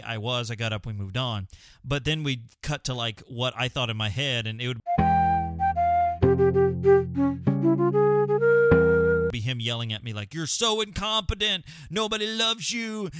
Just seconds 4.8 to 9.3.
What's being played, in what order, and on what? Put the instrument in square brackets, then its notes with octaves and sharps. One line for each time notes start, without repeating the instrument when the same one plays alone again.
[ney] F5
[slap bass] E2 E3 G#3 [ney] G5
[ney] G5
F5
[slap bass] F2 C3 F3 C4 [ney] G4
[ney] G4
G4
G4
C#4
[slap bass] C#3 G3 C#4
[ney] E4
F4
G#4
G#4
A#4
[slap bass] E2 E3 G3 C4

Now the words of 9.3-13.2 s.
be him yelling at me like, "You're so incompetent. Nobody loves you.